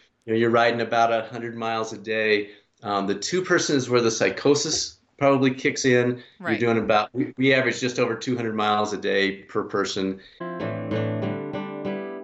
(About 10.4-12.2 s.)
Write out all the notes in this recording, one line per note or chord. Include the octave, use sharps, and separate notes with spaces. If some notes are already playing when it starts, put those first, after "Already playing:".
Already playing: F3 C4 E4
A2 E3 A3 D4
A2 E3 A3 D4
D3 G3 D4
D3 G3 D4
G3 B3 E4